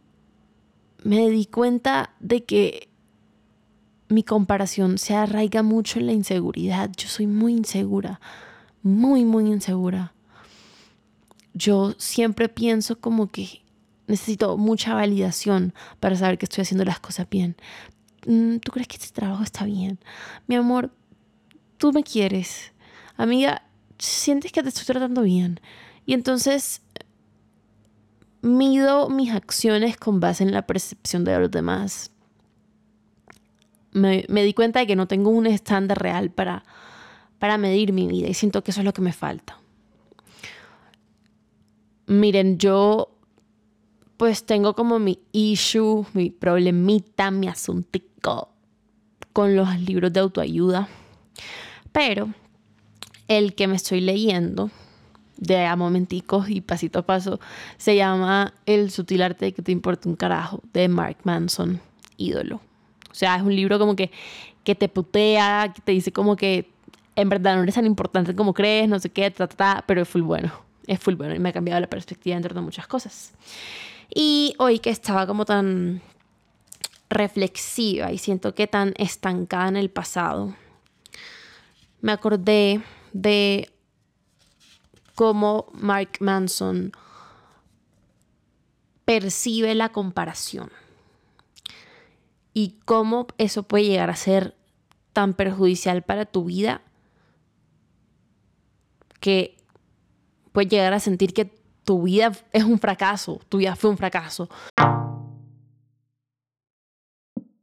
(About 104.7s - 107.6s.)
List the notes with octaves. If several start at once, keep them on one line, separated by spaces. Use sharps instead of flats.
A#2 D3 A#3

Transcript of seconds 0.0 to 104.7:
me di cuenta de que mi comparación se arraiga mucho en la inseguridad. Yo soy muy insegura, muy, muy insegura. Yo siempre pienso como que necesito mucha validación para saber que estoy haciendo las cosas bien. Mm, ¿tú crees que este trabajo está bien? Mi amor, tú me quieres. Amiga, sientes que te estoy tratando bien. Y entonces mido mis acciones con base en la percepción de los demás. Me, di cuenta de que no tengo un estándar real para, para medir mi vida y siento que eso es lo que me falta. Miren, yo pues tengo como mi issue, mi problemita, mi asuntico con los libros de autoayuda. Pero el que me estoy leyendo de a momenticos y pasito a paso se llama El sutil arte de que te importa un carajo de Mark Manson, ídolo. O sea, es un libro como que, que te putea, que te dice como que en verdad no eres tan importante como crees, no sé qué, pero es full bueno. Es full bueno y me ha cambiado la perspectiva entre de muchas cosas. Y hoy que estaba como tan reflexiva y siento que tan estancada en el pasado, me acordé de cómo Mark Manson percibe la comparación y cómo eso puede llegar a ser tan perjudicial para tu vida que puedes llegar a sentir que tu vida es un fracaso, tu vida fue un fracaso,